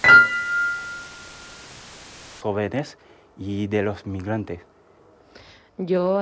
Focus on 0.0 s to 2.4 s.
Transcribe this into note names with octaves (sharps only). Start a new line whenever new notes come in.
F6 B6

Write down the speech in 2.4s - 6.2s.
jóvenes y de los migrantes. Yo